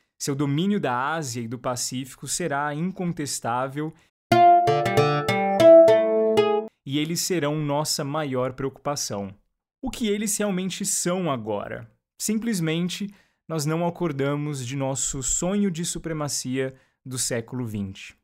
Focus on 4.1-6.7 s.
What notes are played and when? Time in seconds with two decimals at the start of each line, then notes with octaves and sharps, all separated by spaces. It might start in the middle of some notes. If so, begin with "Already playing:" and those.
4.32 F4
4.67 D3
4.86 G3
4.97 D3
5.28 G3
5.60 E4
5.88 A3
6.37 G#4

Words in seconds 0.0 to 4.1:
Seu domínio da Ásia e do Pacífico será incontestável